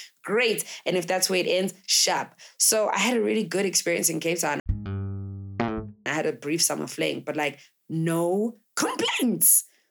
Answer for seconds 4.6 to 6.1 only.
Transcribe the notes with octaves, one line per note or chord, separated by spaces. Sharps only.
G#2
G2
A#2
A2
G#2